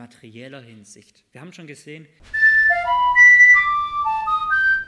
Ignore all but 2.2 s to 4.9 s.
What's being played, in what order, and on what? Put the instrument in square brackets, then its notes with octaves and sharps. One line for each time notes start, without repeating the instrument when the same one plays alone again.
[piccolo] A6
F5
B5
B6
B6
D6
A5
D#6
G6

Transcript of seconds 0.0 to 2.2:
materieller Hinsicht. Wir haben schon gesehen,